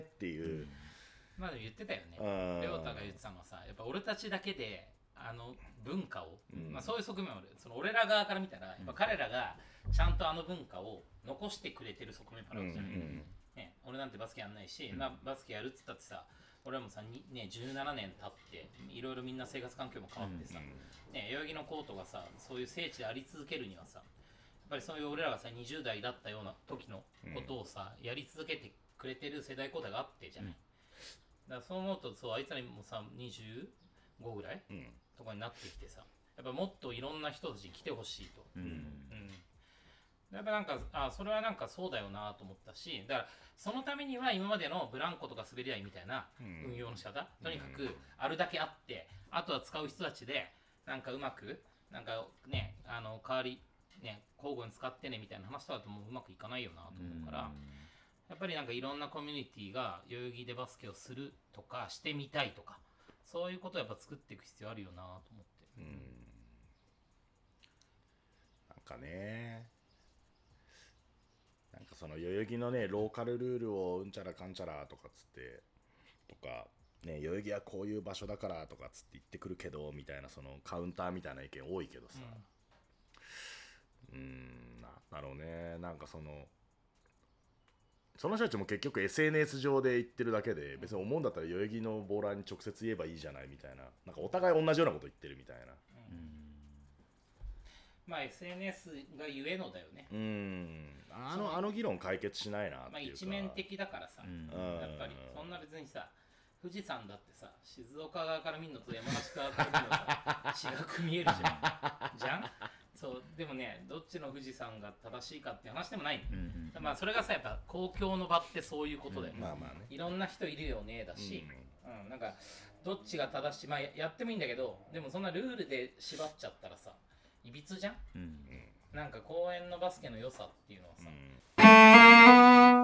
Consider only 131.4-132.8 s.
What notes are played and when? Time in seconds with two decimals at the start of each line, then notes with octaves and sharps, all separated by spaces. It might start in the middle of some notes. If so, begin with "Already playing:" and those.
131.60 A3
131.94 A#3
132.26 B3